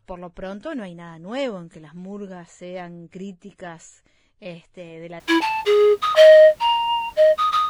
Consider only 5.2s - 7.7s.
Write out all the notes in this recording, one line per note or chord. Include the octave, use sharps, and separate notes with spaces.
E4
A5
G#4
D#6
D#5
A#5
D#5
D#6
D#6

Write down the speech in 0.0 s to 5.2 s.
por lo pronto no hay nada nuevo en que las murgas sean críticas este, de la